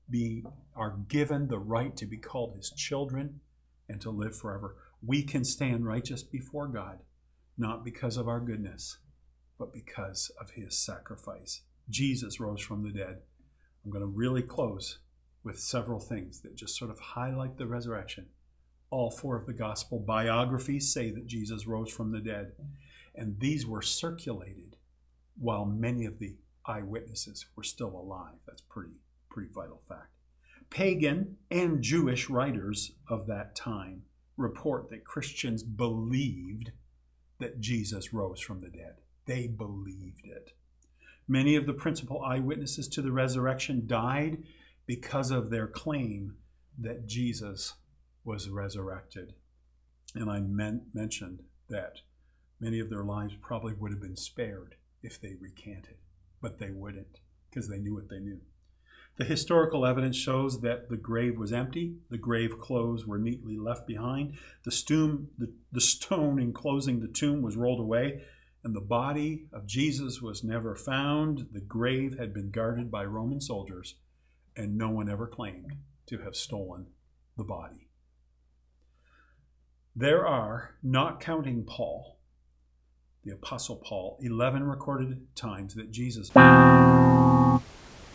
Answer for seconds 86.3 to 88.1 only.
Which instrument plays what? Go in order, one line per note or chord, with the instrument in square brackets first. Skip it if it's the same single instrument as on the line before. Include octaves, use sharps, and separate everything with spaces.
[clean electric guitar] E2 B2 C4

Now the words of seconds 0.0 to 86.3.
being are given the right to be called his children and to live forever we can stand righteous before God, not because of our goodness, but because of his sacrifice. Jesus rose from the dead. I'm going to really close with several things that just sort of highlight the resurrection. All four of the gospel biographies say that Jesus rose from the dead, and these were circulated while many of the eyewitnesses were still alive. That's pretty pretty vital fact. Pagan and Jewish writers of that time report that Christians believed that Jesus rose from the dead. They believed it. Many of the principal eyewitnesses to the resurrection died because of their claim that Jesus was resurrected. And I mentioned that many of their lives probably would have been spared if they recanted, but they wouldn't because they knew what they knew. The historical evidence shows that the grave was empty, the grave clothes were neatly left behind, the, the, the stone enclosing the tomb was rolled away, and the body of Jesus was never found. The grave had been guarded by Roman soldiers, and no one ever claimed to have stolen the body. There are, not counting Paul, the Apostle Paul, 11 recorded times that Jesus